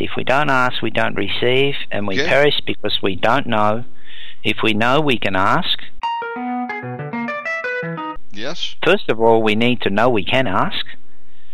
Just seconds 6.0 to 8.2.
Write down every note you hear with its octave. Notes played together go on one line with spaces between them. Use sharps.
A#5
A#4
B3
G#4
B2
D3
A#3
D5
E5
B4
E3
D#4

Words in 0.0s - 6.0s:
If we don't ask, we don't receive, and we Yeah. perish because we don't know. If we know, we can ask.